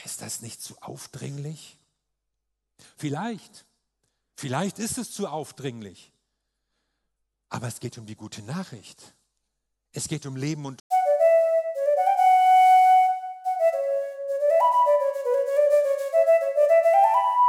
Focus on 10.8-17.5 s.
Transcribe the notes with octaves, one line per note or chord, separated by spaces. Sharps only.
F#5
D5
E5
C#5
D5
F#5
G5
F#5
F#5
E5
C#5
C#5
D5
E5
B5
B5
D5
C#5
C#5
B4
C#5
C#5
D5
D5
C#5
C#5
E5
E5
C#5
D5
E5
E5
G5
A5
B5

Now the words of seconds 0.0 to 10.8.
ist das nicht zu aufdringlich? Vielleicht. Vielleicht ist es zu aufdringlich. Aber es geht um die gute Nachricht. Es geht um Leben und